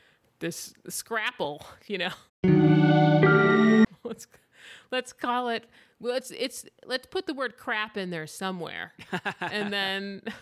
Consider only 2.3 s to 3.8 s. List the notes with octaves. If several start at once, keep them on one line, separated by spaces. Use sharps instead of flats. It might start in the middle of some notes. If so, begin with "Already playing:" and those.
D#3 F#3 D4 F#5
A3 G4 F6 A#6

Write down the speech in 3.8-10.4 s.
let's let's call it. Well, it's it's let's put the word crap in there somewhere, and then